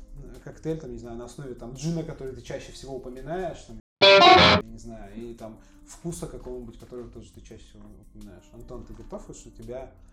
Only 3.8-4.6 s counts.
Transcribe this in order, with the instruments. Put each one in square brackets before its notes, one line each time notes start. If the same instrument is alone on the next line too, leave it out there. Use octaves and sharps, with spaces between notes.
[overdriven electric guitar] G3
F4 F#4
F2 G#3